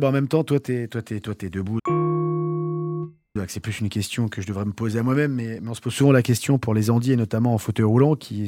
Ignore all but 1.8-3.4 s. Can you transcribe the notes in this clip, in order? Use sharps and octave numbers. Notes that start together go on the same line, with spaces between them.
D#3 F4 C#6